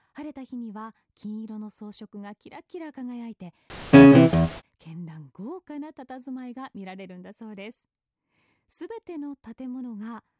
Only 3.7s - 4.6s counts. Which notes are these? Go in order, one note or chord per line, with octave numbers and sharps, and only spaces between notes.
E2 C#3 C#4
C3 E3
E2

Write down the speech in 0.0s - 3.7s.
晴れた日には金色の装飾がキラキラ輝いて